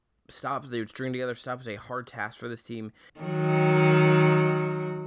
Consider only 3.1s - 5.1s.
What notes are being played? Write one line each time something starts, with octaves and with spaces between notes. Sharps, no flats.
D#3 F#3